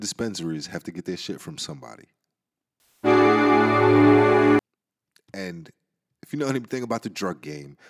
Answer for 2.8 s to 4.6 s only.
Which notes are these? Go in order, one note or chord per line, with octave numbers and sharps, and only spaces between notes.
A2 D4 F#4 G#4 D6 C7